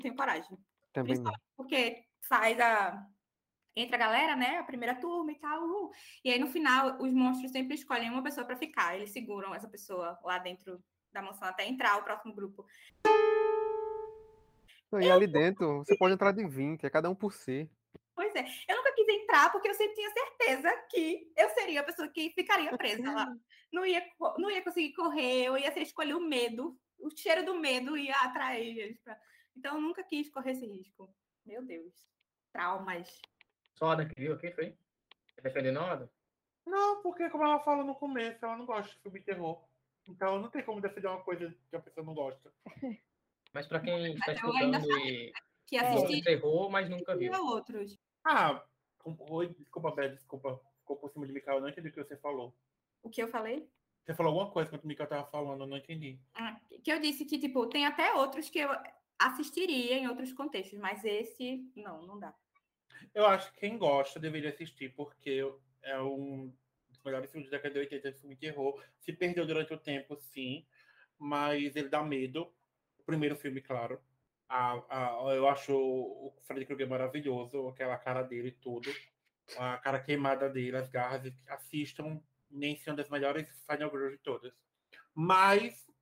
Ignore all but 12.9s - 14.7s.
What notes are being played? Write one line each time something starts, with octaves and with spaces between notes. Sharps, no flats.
G#4 A4